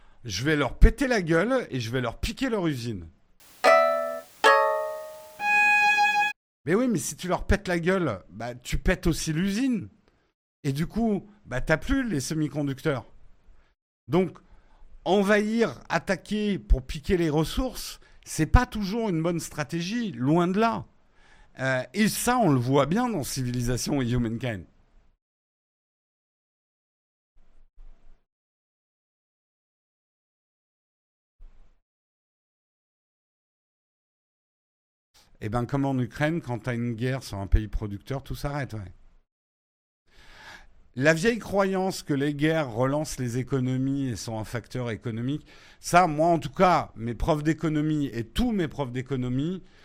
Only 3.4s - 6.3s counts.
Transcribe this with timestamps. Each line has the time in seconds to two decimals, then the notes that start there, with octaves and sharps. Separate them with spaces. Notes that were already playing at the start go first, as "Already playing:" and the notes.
3.64 B3 D5 E5
4.44 A4 C#5 D#5
5.43 G#5